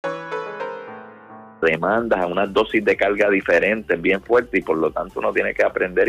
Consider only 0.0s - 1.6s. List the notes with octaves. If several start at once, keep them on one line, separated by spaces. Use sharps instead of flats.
E3 B4 C#5
A4 B4
G#3
A#4 C5
A2
A2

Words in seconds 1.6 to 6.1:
demandas, a unas dosis de carga diferentes, bien fuertes, y por lo tanto uno tiene que aprender